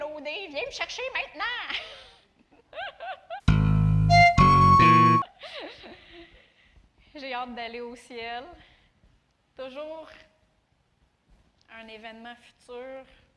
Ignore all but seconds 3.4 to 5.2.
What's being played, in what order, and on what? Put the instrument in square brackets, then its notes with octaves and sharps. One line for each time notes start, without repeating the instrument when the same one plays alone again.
[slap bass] G#1
[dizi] F5
[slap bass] F#1 F#3 [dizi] C#6
[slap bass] A#2 E3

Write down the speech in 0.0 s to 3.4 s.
loadée, viens me chercher maintenant.